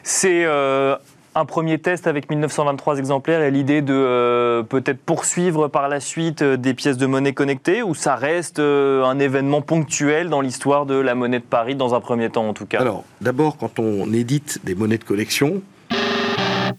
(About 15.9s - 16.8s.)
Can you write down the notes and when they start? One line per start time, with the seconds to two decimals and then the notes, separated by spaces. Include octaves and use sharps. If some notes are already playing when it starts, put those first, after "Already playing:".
15.91 A#3 G4 G#4
16.37 B2 F#3 G3 D#4 G4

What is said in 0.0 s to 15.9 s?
C'est euh, un premier test avec 1923 exemplaires et l'idée de euh, peut-être poursuivre par la suite euh, des pièces de monnaie connectées ou ça reste euh, un événement ponctuel dans l'histoire de la monnaie de Paris dans un premier temps en tout cas? Alors, d'abord, quand on édite des monnaies de collection,